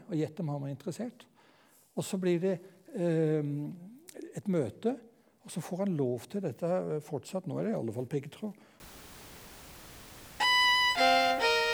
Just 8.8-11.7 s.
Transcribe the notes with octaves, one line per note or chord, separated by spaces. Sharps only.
B5
C4 F5
A#4 D#5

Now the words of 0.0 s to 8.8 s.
Og gjett om han var interessert. Og så blir det eh, et møte, og så får han lov til dette eh, fortsatt. Nå er det i alle fall piggtråd.